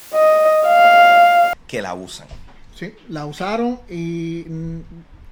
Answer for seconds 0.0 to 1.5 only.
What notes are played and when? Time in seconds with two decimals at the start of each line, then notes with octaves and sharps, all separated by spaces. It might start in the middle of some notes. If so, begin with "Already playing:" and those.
0.14 D#5
0.67 F5